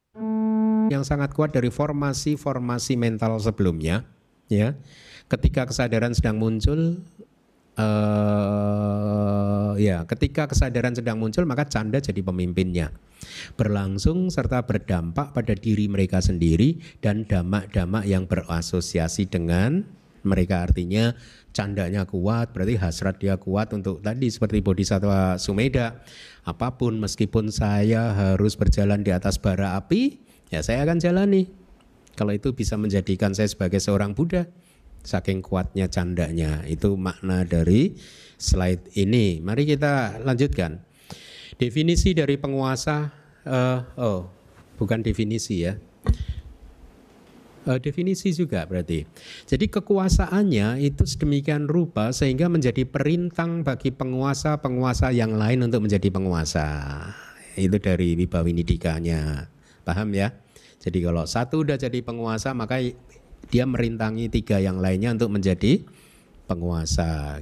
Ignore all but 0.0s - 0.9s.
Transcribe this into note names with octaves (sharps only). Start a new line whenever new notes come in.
A3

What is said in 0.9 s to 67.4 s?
yang sangat kuat dari formasi-formasi mental sebelumnya. Ya, ketika kesadaran sedang muncul, uh, ya, ketika kesadaran sedang muncul, maka canda jadi pemimpinnya, berlangsung serta berdampak pada diri mereka sendiri dan damak-damak yang berasosiasi dengan mereka. Artinya candanya kuat berarti hasrat dia kuat untuk tadi seperti bodhisattva Sumeda apa pun meskipun saya harus berjalan di atas bara api ya saya akan jalani. Kalau itu bisa menjadikan saya sebagai seorang Buddha saking kuatnya candanya itu makna dari slide ini mari kita lanjutkan definisi dari penguasa uh, oh bukan definisi ya uh, definisi juga berarti. Jadi kekuasaannya itu sedemikian rupa sehingga menjadi perintang bagi penguasa-penguasa yang lain untuk menjadi penguasa. Itu dari Wibawinidikanya. Paham ya? Jadi kalau satu udah jadi penguasa maka dia merintangi tiga yang lainnya untuk menjadi penguasa